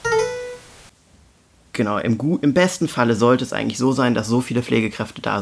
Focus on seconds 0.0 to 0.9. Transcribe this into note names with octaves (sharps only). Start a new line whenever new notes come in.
A#4
A4
B4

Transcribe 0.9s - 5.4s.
Genau, im, im besten Falle sollte es eigentlich so sein, dass so viele Pflegekräfte da